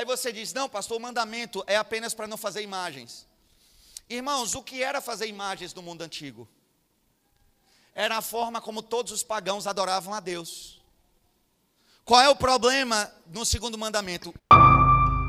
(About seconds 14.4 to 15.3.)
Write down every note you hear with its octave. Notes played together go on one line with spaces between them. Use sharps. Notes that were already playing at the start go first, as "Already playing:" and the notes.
G#1 E2 C3 D6